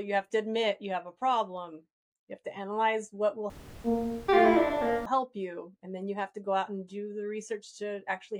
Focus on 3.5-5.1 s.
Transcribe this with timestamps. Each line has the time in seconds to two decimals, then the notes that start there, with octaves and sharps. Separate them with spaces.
3.85 A#3
4.29 G4
4.33 A3 F4
4.45 E4
4.57 D4
4.70 D4
4.82 A#3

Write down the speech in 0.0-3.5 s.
you have to admit you have a problem. You have to analyze what will